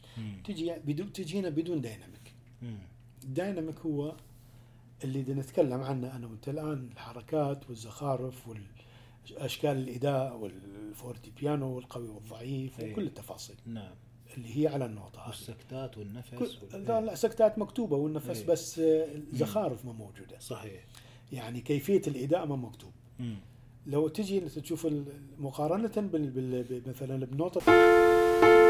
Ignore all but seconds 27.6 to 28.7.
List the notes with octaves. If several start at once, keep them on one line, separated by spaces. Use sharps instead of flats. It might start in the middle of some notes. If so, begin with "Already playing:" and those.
F4 A4
F4 A4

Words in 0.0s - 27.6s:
مم. تجي بدون تجينا بدون ديناميك مم. الديناميك هو اللي بدنا نتكلم عنه أنا وأنت الآن الحركات والزخارف والأشكال الإداء والفورتي بيانو والقوي والضعيف إيه. وكل التفاصيل نعم اللي هي على النوتة هذه. والسكتات والنفس وال- لا لا سكتات مكتوبة والنفس إيه. بس آه، الزخارف ما موجودة. صحيح. يعني كيفية الإداء ما مكتوب. مم. لو تجي تشوف مقارنة بال بال مثلا بنوتة